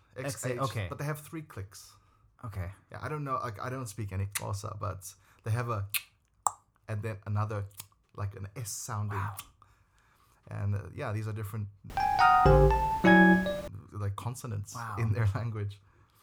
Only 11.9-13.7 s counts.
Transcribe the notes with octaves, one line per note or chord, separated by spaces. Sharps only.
G5 G#5
F#5 G5 A#5 D#6 F6
A1 D3 G4 C5 G#5
A5
F#3 E4 D5 G#5 G#6
D5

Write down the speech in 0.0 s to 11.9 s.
XH, XH. okay. But they have three clicks. okay. Yeah, I don't know. Like I don't speak any Xhosa, but they have a and then another like an S sounding. Wow. And uh, yeah, these are different